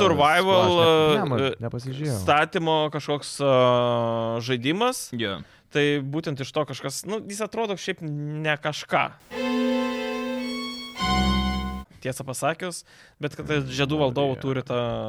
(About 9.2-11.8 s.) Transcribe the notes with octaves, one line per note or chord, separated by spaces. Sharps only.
B3 A4 C5
C#6
C2 F#3 F#5 C6